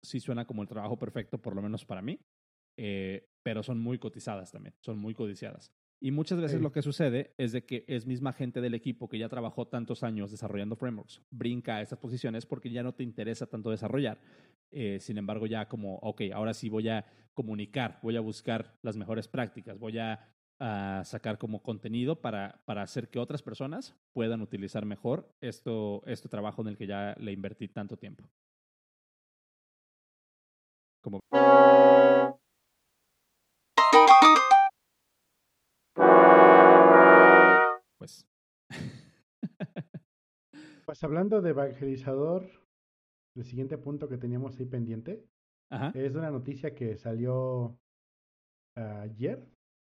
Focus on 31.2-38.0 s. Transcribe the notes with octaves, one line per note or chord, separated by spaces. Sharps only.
C3 B3 C#4
D#5 E5 A#5 C6
D#4 A#4 G5 B5
C5 G5 C#6 D#6
D#4 D6 D#6
C5 D#6
G5
F#2 A#2 E3 F#4 G4
F#4 A#4 D#5